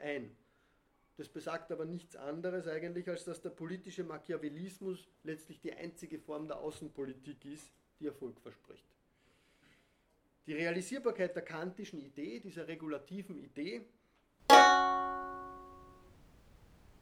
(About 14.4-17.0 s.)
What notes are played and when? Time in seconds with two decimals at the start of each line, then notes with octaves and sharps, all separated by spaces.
14.50 C#4 F#4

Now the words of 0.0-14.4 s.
ein Das besagt aber nichts anderes eigentlich, als dass der politische Machiavellismus letztlich die einzige Form der Außenpolitik ist, die Erfolg verspricht. Die Realisierbarkeit der kantischen Idee, dieser regulativen Idee,